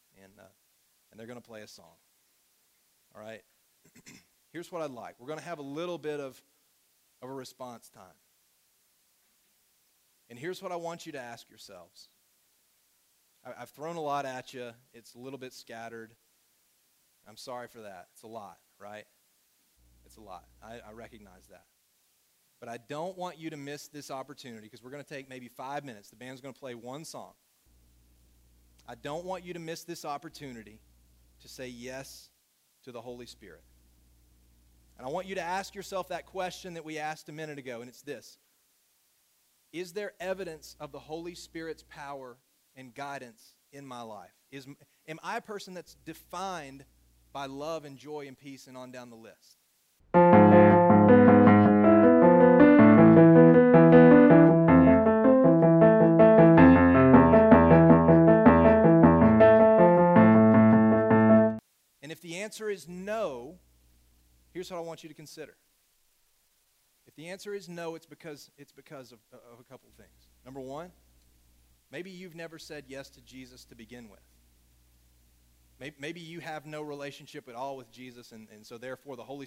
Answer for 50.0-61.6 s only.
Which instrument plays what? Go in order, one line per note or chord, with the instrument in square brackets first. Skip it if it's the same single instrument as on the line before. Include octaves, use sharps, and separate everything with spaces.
[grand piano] F3
G#2
F3
F3
G#2
B3
G#2
G#2
G#2
E4
B3
F3
B3
D4
A2
E3
E3
B3
B3
E3
B3
D4
E3
E3
F2
A3
A3
C4
E3
E3
A3
E3
A3
E3
F2
F2
C3
E2
A3
E2
E3
E2
E3
A3
E2
A3
E3
E2
A2
A3
A3
F3
F3
A2
A2
A2
A2
A3
A2
A3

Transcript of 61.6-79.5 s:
And if the answer is no, here's what I want you to consider. If the answer is no, it's because, it's because of, of a couple things. Number one, maybe you've never said yes to Jesus to begin with. Maybe you have no relationship at all with Jesus, and, and so therefore the Holy